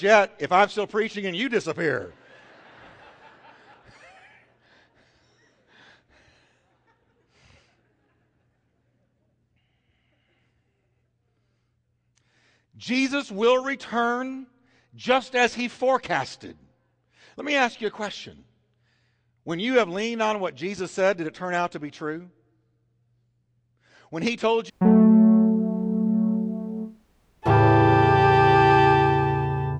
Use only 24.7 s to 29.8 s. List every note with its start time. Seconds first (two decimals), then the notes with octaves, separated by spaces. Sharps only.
24.81 F#3 A3
27.45 E2 A2 C#3 G4 A5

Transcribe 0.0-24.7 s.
yet, if I'm still preaching and you disappear. Jesus will return just as he forecasted. Let me ask you a question. When you have leaned on what Jesus said, did it turn out to be true? When he told